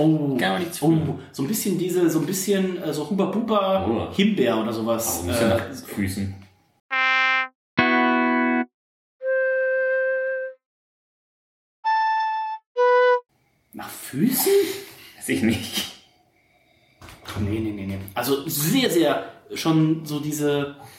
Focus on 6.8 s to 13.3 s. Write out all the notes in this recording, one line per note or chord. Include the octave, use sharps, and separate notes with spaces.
C4
B3 E4 F#4
C5
A5
B4